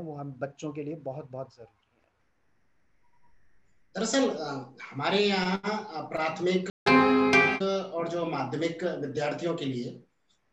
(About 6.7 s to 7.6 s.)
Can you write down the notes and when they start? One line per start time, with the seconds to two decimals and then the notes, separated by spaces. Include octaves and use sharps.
6.86 C4 G#4
7.33 G4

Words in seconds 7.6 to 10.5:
और जो माध्यमिक विद्यार्थियों के लिए